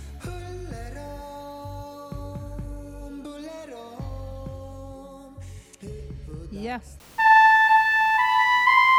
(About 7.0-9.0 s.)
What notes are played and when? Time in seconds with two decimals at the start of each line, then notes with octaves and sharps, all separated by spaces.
7.20 A5
7.69 A5
8.18 B5
8.67 C6